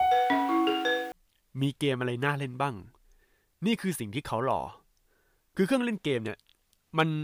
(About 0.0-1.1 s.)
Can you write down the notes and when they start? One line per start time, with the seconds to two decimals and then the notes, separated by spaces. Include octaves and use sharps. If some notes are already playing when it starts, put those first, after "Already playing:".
Already playing: F#5
0.11 B4
0.30 C#4
0.49 E4
0.67 G#4
0.85 B4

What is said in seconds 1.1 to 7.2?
มีเกมอะไรน่าเล่นบ้างนี่คือสิ่งที่เขาหล่อคือเครื่องเล่นเกมเนี่ยมัน